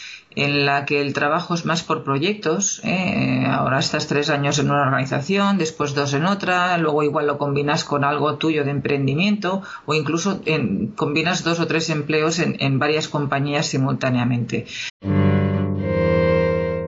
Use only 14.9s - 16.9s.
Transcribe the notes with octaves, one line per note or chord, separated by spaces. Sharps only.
G2 D3 F#3
E2 A#4 C5